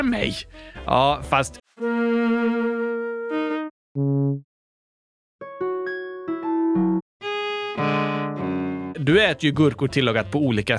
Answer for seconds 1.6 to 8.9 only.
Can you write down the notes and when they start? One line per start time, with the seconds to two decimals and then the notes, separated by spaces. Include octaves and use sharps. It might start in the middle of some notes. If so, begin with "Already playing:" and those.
1.81 A#3 A#4
3.30 D#4
3.96 C#3
5.41 C#5
5.61 F#4
5.86 G#6
6.28 E4
6.43 A5
6.75 F#3
7.22 G#4
7.76 D3 G#3
8.36 F#2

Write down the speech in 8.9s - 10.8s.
du äter ju gurkor tillagat på olika